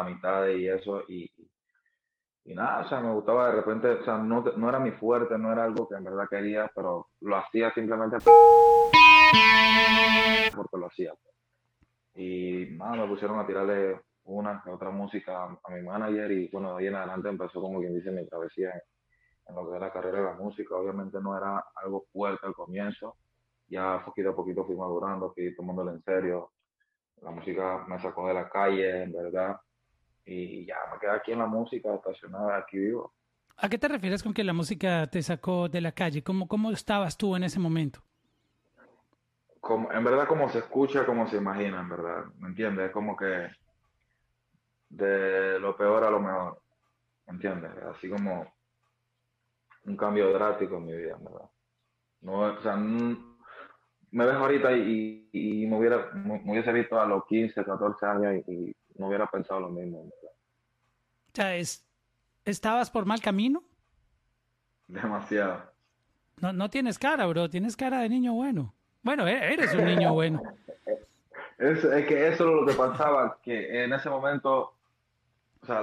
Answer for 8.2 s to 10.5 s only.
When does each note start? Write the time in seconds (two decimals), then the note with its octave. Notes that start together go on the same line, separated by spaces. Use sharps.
8.26 A#4 G#5
8.94 D#4 B5
9.34 A3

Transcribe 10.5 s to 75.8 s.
porque lo hacía. Y nada, me pusieron a tirarle una que otra música a, mi manager y bueno, de ahí en adelante empezó como quien dice mi travesía en, lo que era la carrera de la música. Obviamente no era algo fuerte al comienzo, ya poquito a poquito fui madurando, fui tomándolo en serio. La música me sacó de la calle, en verdad, y ya me quedé aquí en la música, estacionada, aquí vivo. ¿A qué te refieres con que la música te sacó de la calle? ¿Cómo, cómo estabas tú en ese momento? Como, en verdad, como se escucha, como se imagina, en verdad. ¿Me entiendes? Es como que de lo peor a lo mejor. ¿Me entiendes? Así como un cambio drástico en mi vida, en verdad. No, o sea, me ves ahorita y, y, me, hubiera, me, hubiese visto a los 15, 14 años y, no hubiera pensado lo mismo. O sea, es, ¿Estabas por mal camino? Demasiado. No, no tienes cara, bro. Tienes cara de niño bueno. Bueno, e-, eres un niño bueno. es, que eso es lo que pasaba, que en ese momento, o sea,